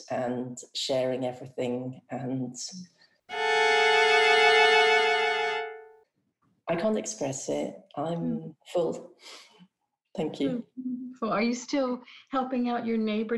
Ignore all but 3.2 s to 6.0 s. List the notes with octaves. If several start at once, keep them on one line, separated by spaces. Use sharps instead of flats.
G#4 A4 F5 F#5 G#5 A5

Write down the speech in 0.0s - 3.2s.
and sharing everything. And